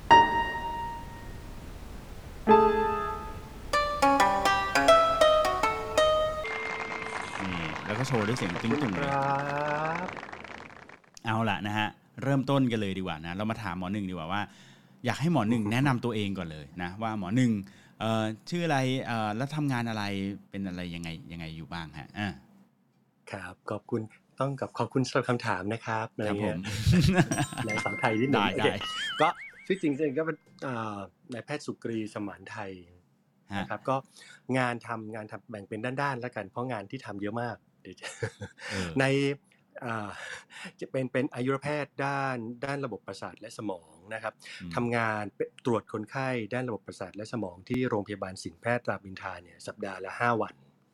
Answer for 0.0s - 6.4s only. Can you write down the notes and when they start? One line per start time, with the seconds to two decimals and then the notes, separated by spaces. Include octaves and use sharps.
0.11 A#5
2.47 A3 G#4 A5
3.73 D5
4.02 C#4
4.20 G3
4.45 G4
4.75 C#3
4.88 E5
5.21 D#5
5.45 F#4
5.63 A4
5.97 D#5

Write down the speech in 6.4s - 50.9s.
นี่แล้วก็โชว์ด้วยเสียงตึ้งตุ่งคเลยรับเอาละนะฮะเริ่มต้นกันเลยดีกว่านะเรามาถามหมอหนึ่งดีกว่าว่าอยากให้หมอหนึ่งแนะนำตัวเองก่อนเลยนะว่าหมอหนึ่งเอ่อชื่ออะไรเอ่อแล้วทำงานอะไรเป็นอะไรยังไงยังไงอยู่บ้างฮะอ่าครับขอบคุณต้องกับขอบคุณสำหรับคำถามนะครับอะไรครับผเงี้มยในสาวไทยนิดหนึงได้โอเคได้ก็ชื่อจริงๆก็เป็นอ่านายแพทย์สุกรีสมานไทยฮะนะครับก็งานทำงานทำแบ่งเป็นด้านๆแล้วกัน เพราะงานที่ทำเยอะมากเดี๋ยวจะเออในอ่า จะเป็นเป็นอายุรแพทย์ด้านด้านระบบประสาทและสมองนะครับอืมทำงานเป็นตรวจคนไข้ด้านระบบประสาทและสมองที่โรงพยาบาลศิลแพทย์รามอินทราเนี่ยสัปดาห์ละ 5 วันอืม